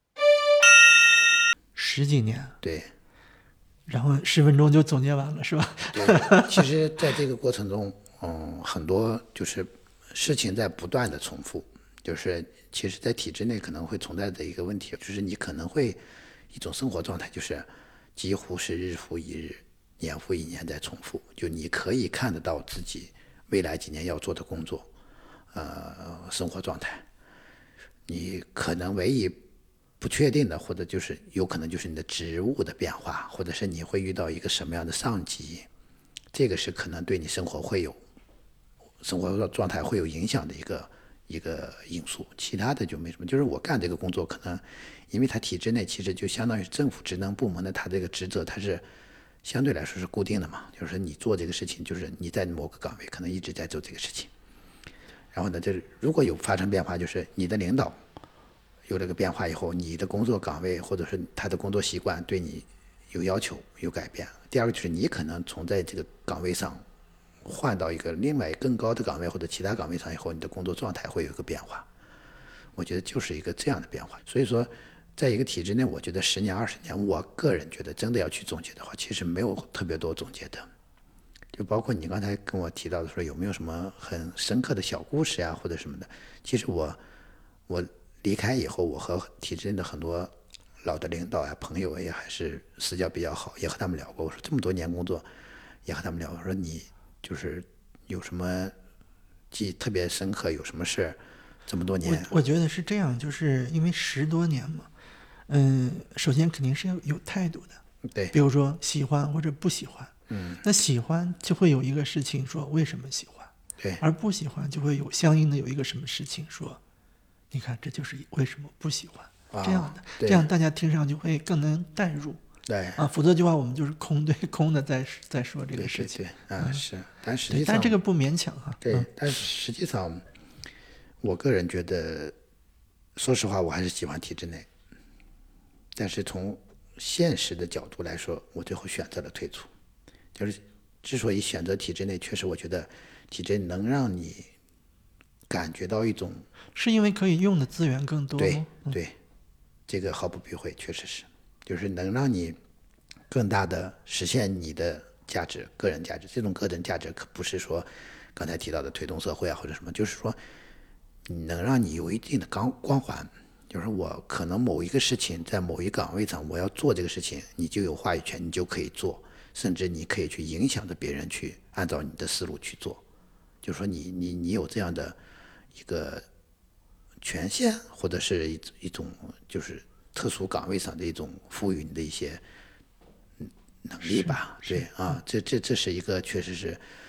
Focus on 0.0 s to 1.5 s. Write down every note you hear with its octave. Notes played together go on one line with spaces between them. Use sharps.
D5
F6 A#6 E7 F7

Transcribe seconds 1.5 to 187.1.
十几年，对然后十分钟就总结完了，是吧？对。其实，在这个过程中，嗯，很多就是事情在不断的重复。就是其实，在体制内可能会存在的一个问题，就是你可能会一种生活状态，就是几乎是日复一日、年复一年在重复。就你可以看得到自己未来几年要做的工作，呃，生活状态。你可能唯一不确定的，或者就是有可能就是你的职务的变化，或者是你会遇到一个什么样的上级，这个是可能对你生活会有生活状态会有影响的一个一个因素。其他的就没什么。就是我干这个工作，可能因为它体制内其实就相当于政府职能部门的，它这个职责它是相对来说是固定的嘛。就是说你做这个事情，就是你在某个岗位可能一直在做这个事情。然后呢，就是如果有发生变化，就是你的领导有这个变化以后，你的工作岗位或者是他的工作习惯对你有要求、有改变。第二个就是你可能从在这个岗位上换到一个另外更高的岗位或者其他岗位上以后，你的工作状态会有一个变化。我觉得就是一个这样的变化。所以说，在一个体制内，我觉得十年、二十年，我个人觉得真的要去总结的话，其实没有特别多总结的。就包括你刚才跟我提到的说有没有什么很深刻的小故事呀，或者什么的。其实我我离开以后，我和体制内的很多老的领导呀、朋友也还是私交比较好，也和他们聊过。我说这么多年工作，也和他们聊。我说你就是有什么记忆特别深刻，有什么事儿这么多年？我我觉得是这样，就是因为十多年嘛，嗯，首先肯定是要有态度的，对比如说喜欢或者不喜欢。嗯，那喜欢就会有一个事情说为什么喜欢，对而不喜欢就会有相应的有一个什么事情说，你看这就是为什么不喜欢、啊这样的，对这样大家听上去会更能代入对。啊，否则的话我们就是空 对空的在在说这个事情，对，啊是，但实际，上但这个不勉强哈，对嗯，但实际上，我个人觉得，说实话，我还是喜欢体制内。但是从现实的角度来说，我最后选择了退出。就是之所以选择体制内，确实我觉得体制内能让你感觉到一种是因为可以用的资源更多对对，这个毫不避讳，确实是，就是能让你更大的实现你的价值、个人价值。这种个人价值可不是说刚才提到的推动社会啊或者什么，就是说能让你有一定的光光环。就是我可能某一个事情在某一岗位上，我要做这个事情，你就有话语权，你就可以做，甚至你可以去影响着别人去按照你的思路去做。就是说你你你有这样的一个权限，或者是一一种就是特殊岗位上的一种赋予你的一些嗯能力吧。对啊，这这这是一个确实是，